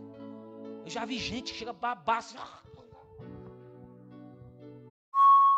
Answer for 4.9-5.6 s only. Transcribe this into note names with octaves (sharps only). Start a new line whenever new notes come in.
C#6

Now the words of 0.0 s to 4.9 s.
Eu já vi gente que chega assim. O